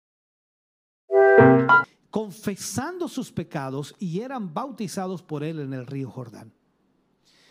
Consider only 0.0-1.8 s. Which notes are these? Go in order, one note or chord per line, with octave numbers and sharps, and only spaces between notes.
G4 B4 E5
C3 A#3
B5 F6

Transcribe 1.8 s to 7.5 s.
confesando sus pecados y eran bautizados por él en el río Jordán.